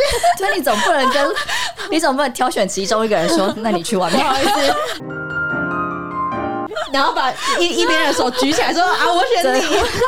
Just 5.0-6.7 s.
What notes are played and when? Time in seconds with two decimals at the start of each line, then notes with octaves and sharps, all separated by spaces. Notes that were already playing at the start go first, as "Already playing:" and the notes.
Already playing: C3 D#3 G3 C4
5.10 F6
5.30 F6
5.50 C3 F3 G#3 D4 F4 F6
5.71 D#6
5.91 D6
6.11 C6
6.31 A#2 G#3 D4 F4 G5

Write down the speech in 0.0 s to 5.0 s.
所以你总不能跟，你总不能挑选其中一个人说， 那你去外面，不好意思，